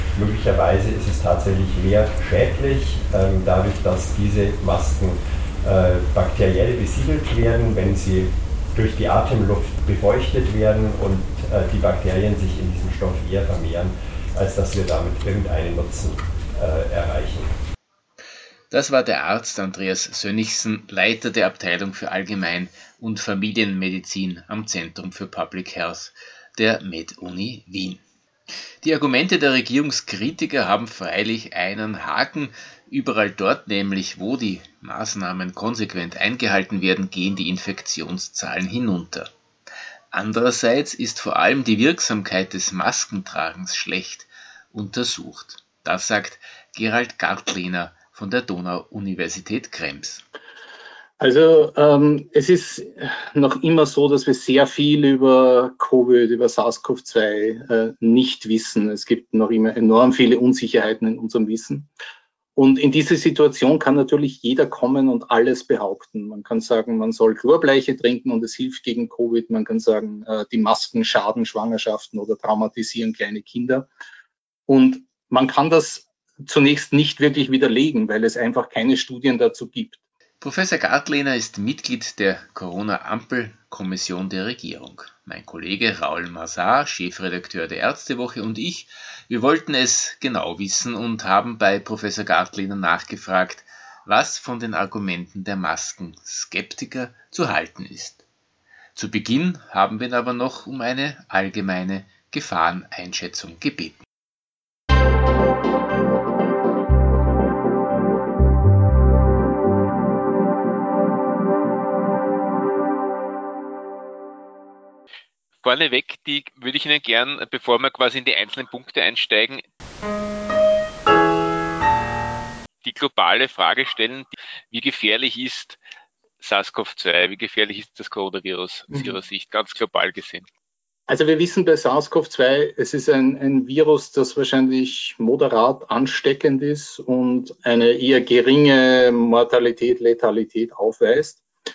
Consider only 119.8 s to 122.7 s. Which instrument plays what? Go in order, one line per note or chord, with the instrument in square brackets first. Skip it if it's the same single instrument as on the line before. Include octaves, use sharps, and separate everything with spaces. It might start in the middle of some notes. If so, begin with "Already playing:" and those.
[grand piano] G#3
[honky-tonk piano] D#5
[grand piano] E3 C#5 E6 [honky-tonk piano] G#4 G#6 F7
[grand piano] D#1 A5 A#6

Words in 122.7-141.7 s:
die globale Frage stellen, wie gefährlich ist SARS-CoV-2, wie gefährlich ist das Coronavirus aus mhm. Ihrer Sicht, ganz global gesehen? Also wir wissen bei SARS-CoV-2, es ist ein, ein, Virus, das wahrscheinlich moderat ansteckend ist und eine eher geringe Mortalität, Letalität aufweist.